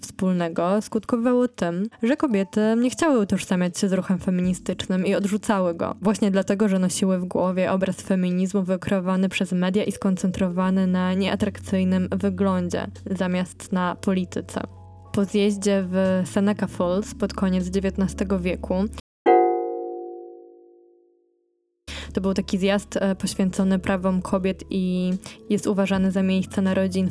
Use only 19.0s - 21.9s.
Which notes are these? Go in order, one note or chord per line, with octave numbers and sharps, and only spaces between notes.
D4 F4 G4 A#4 C5 F#5